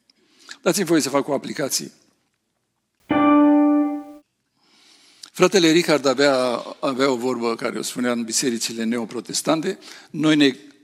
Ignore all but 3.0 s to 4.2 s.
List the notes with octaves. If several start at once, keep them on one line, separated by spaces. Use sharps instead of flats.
D4 B4 D5 G5 D6